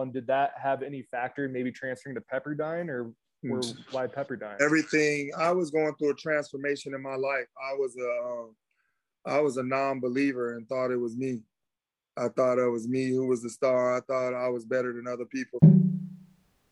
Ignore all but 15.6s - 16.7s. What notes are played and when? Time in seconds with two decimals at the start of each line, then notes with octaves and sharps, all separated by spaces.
15.62 D#3 F#3 G3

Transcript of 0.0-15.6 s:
And did that have any factor in maybe transferring to Pepperdine or, or mm. why Pepperdine? Everything. I was going through a transformation in my life. I was a, um, I was a non-believer and thought it was me. I thought it was me who was the star. I thought I was better than other people.